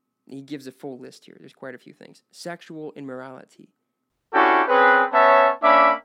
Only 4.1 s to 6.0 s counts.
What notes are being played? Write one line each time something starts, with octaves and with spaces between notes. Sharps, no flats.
C#4 D4 E4 F#4 G4 A4
C4 C#4 G#4 B4
B3 C#4 C#5 E5 A5
A#3 C#4 D4 E5 B5 D6